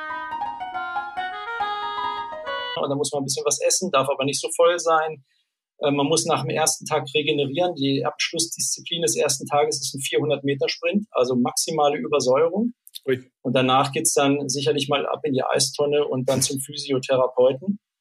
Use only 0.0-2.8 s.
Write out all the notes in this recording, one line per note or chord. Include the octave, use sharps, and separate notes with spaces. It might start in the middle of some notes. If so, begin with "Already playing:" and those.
Already playing: D#4
B5
A#5
G#5
A#5
F#5
F4 F#5
G#5
F#4 F#5
G#4
A#4
G#4 G#5
A#5
B5
A#5
A#5
D#5
B4 C#5
C#5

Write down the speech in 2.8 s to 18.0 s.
Und da muss man ein bisschen was essen, darf aber nicht so voll sein. Äh, man muss nach dem ersten Tag regenerieren. Die Abschlussdisziplin des ersten Tages ist ein 400 Meter Sprint, also maximale Übersäuerung. Ui. Und danach geht's dann sicherlich mal ab in die Eistonne und dann zum Physiotherapeuten.